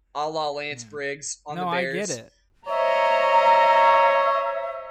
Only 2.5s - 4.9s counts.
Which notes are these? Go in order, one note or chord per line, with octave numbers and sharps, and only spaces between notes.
C5 C#5 D#5 E5 A#5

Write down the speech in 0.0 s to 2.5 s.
a la Lance Yeah. Briggs on no, the I Bears. get it.